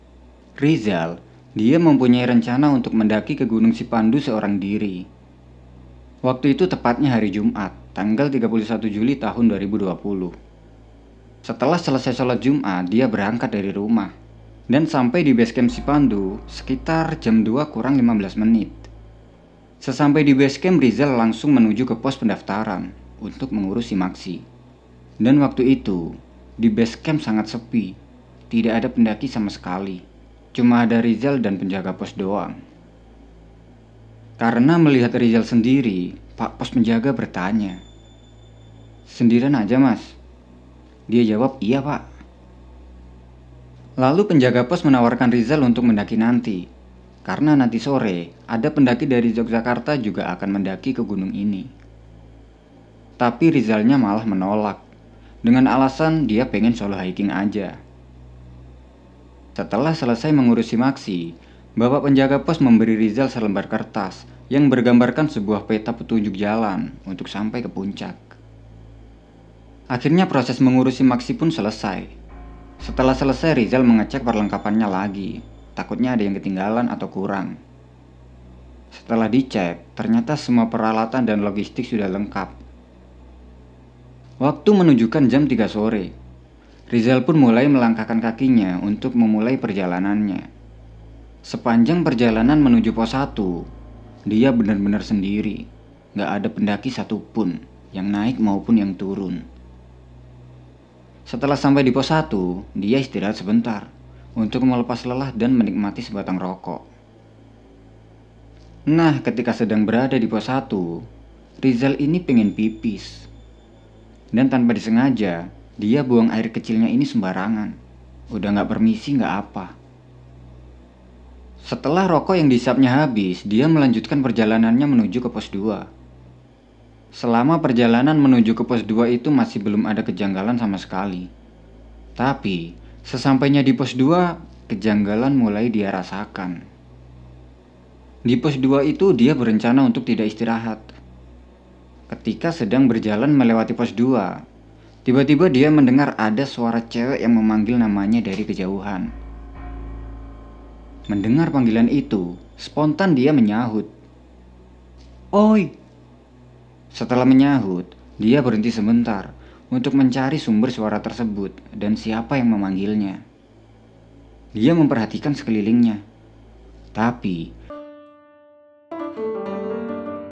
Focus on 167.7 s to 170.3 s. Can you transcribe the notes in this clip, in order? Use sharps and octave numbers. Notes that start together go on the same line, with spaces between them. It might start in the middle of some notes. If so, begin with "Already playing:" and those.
Already playing: D4
E4
D4
A3
G3
G3
A3
A3
A#3
D4
D4